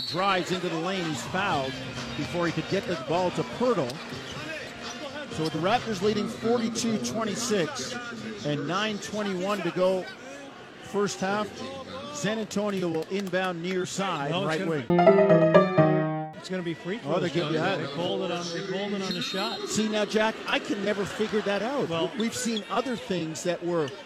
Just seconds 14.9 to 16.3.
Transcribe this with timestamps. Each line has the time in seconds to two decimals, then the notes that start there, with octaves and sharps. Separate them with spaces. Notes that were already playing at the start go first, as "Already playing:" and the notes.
Already playing: F3
14.98 F5
15.06 G3 E5
15.18 D#5
15.29 E3 D#5
15.41 D#5
15.54 F#3 D5
15.77 D#3 D#5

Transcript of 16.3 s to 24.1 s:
It's going to be free throw. Oh, throws. they give you Jones. that. They called it on. They called it on the shot. See now, Jack, I can never figure that out. Well- we've seen other things that were